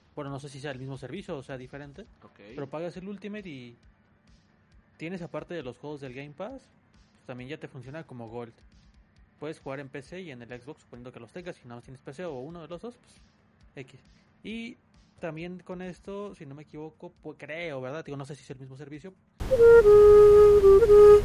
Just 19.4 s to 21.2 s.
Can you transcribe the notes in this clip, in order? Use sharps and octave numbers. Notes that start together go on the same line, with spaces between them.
C5
A#4
G#4
G4
A#4
G#4